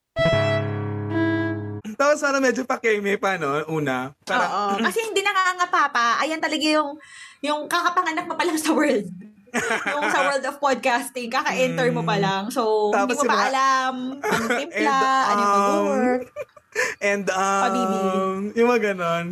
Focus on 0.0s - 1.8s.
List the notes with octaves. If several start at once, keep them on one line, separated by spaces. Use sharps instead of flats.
C#3 E5
E3
G#2 C#3
E4